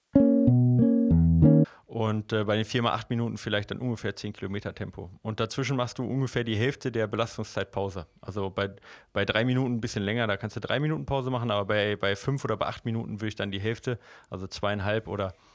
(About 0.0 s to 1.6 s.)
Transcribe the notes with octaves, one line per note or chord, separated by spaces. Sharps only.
A#3 C#4
B2
A#3 C#4
E2
D#3 A#3 C#4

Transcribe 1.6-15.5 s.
Und äh, bei den 4 mal 8 Minuten vielleicht dann ungefähr 10 Kilometer Tempo. Und dazwischen machst du ungefähr die Hälfte der Belastungszeitpause. Also bei, bei drei Minuten ein bisschen länger, da kannst du drei Minuten Pause machen, aber bei, bei fünf oder bei acht Minuten würde ich dann die Hälfte, also zweieinhalb oder